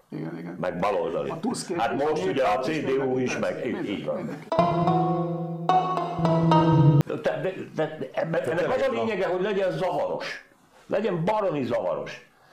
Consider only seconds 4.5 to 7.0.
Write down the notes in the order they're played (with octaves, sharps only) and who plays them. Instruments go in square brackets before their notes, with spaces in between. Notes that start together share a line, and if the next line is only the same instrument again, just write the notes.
[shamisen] E4
[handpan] F3 [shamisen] F4
[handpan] E3
F3
[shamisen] F#4
F#4
F4
[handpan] E3
[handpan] F3 [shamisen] E4
[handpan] E3
[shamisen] D#4
[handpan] D#3
C#3
D3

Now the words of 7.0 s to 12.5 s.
De, de, ennek, az a lényege, hogy legyen zavaros. Legyen baromi zavaros.